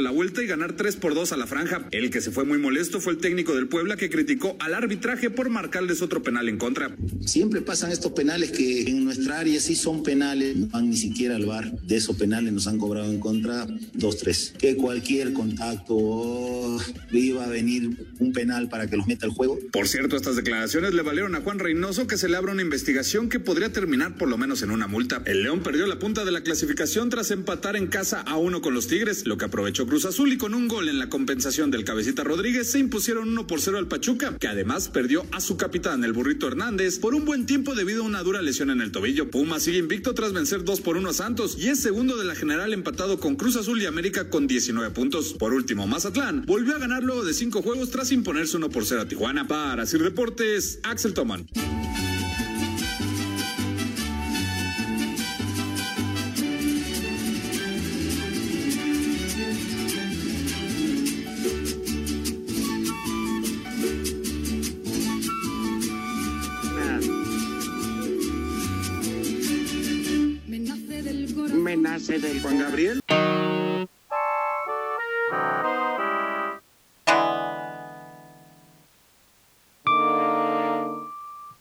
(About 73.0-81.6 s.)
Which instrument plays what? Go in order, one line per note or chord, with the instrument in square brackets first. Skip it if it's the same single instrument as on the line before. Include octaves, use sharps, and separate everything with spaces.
[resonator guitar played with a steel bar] D#3 [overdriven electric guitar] F#3
[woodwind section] D5 G#5 A5 C6 C#6 E6
F#4 A4 D5
A#4
D2 C3 E3 F#3 D#5 G5
B3 D#4 C5
G3 G#3 C#4 E4 G4 D#5
[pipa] D3 E3 G#3 B3
[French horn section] D3 A#3 D#4 [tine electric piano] D6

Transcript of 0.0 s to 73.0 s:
la vuelta y ganar 3 por 2 a la franja. El que se fue muy molesto fue el técnico del Puebla que criticó al arbitraje por marcarles otro penal en contra. Siempre pasan estos penales que en nuestra área sí son penales, no van ni siquiera al bar. De esos penales nos han cobrado en contra dos, tres. Que cualquier contacto oh, iba a venir un penal para que los meta al juego. Por cierto, estas declaraciones le valieron a Juan Reynoso que se le abra una investigación que podría terminar por lo menos en una multa. El León perdió la punta de la clasificación tras empatar en casa a uno con los Tigres, lo que aprovechó Cruz Azul y con un gol en la compensación del Cabecita Rodríguez se impusieron 1 por 0 al Pachuca, que además perdió a su capitán, el Burrito Hernández, por un buen tiempo debido a una dura lesión en el tobillo. Puma sigue invicto tras vencer 2 por 1 a Santos y es segundo de la general empatado con Cruz Azul y América con 19 puntos. Por último, Mazatlán volvió a ganar luego de cinco juegos tras imponerse 1 por 0 a Tijuana. Para Sir Deportes, Axel Toman. Me nace del Juan Gabriel.